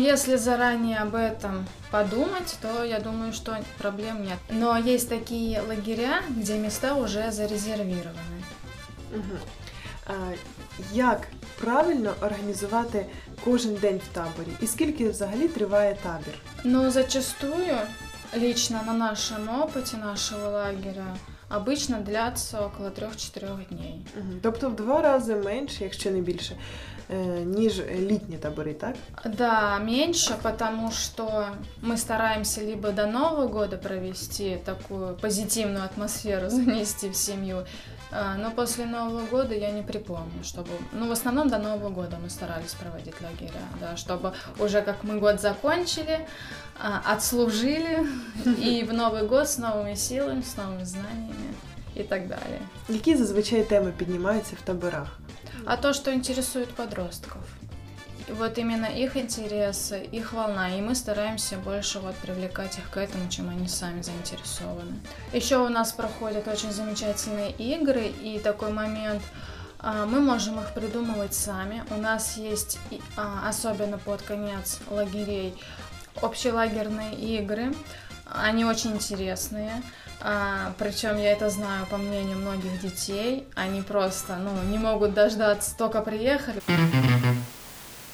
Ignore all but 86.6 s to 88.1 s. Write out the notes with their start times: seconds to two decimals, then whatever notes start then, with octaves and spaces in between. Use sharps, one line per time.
86.69 F3
86.78 E3
86.93 C3
87.04 C3
87.08 B2
87.24 B2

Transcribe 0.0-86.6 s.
если заранее об этом подумать, то я думаю, что проблем нет. Но есть такие лагеря, где места уже зарезервированы. Угу. А, як правильно організувати кожен день в таборі? І скільки взагалі триває табір? Но зачастую, лично на нашем опыте нашего лагеря, обычно длятся около 3-4 дней. Угу. Тобто в два рази менше, якщо не більше, е, ніж літні табори, так? Да, меньше, потому что мы стараемся либо до Нового года провести такую позитивную атмосферу, занести в семью, но после Нового года я не припомню, чтобы... Ну, в основном до Нового года мы старались проводить лагеря, да, чтобы уже как мы год закончили, а, отслужили, и в Новый год с новыми силами, с новыми знаниями и так далее. Які зазвичай теми піднімаються в таборах? А то, что интересует подростков. Вот именно их интересы, их волна, и мы стараемся больше вот привлекать их к этому, чем они сами заинтересованы. Еще у нас проходят очень замечательные игры, и такой момент, а, мы можем их придумывать сами. У нас есть, а, особенно под конец лагерей, общелагерные игры. Они очень интересные. А, причем я это знаю по мнению многих детей. Они просто, ну, не могут дождаться, только приехали,